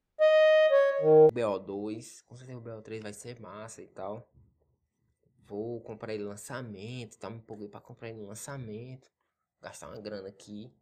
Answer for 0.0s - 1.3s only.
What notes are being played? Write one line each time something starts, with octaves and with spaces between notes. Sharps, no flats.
D#5
C#5
D#3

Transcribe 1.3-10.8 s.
BO2. Com certeza o BO3 vai ser massa e tal. Vou comprar ele no lançamento, tá? Me empolguei pra comprar ele no lançamento. Gastar uma grana aqui,